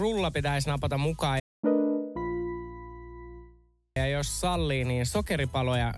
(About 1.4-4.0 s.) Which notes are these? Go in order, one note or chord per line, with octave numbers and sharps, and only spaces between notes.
A3 D4 A#4 B4 D#5
A#1 F4 B5 B6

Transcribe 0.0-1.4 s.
rulla pitäisi napata mukaan